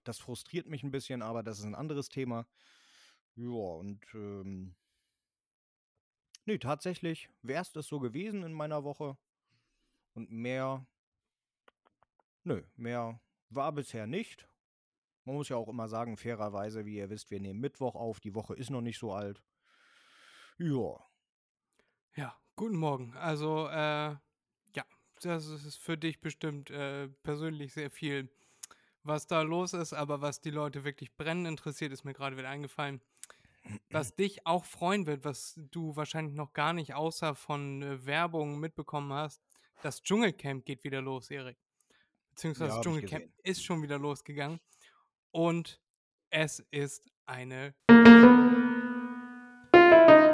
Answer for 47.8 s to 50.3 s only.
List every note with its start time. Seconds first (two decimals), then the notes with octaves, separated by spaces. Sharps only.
47.89 A#3
48.05 A#3
48.23 B3
49.74 F4
49.92 E4
50.08 D#4